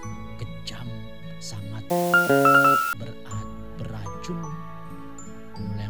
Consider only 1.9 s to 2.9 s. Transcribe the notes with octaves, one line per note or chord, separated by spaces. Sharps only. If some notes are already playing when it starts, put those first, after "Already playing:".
Already playing: F3
F6
C#3
E6
F6
E6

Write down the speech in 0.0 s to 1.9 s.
kejam, sangat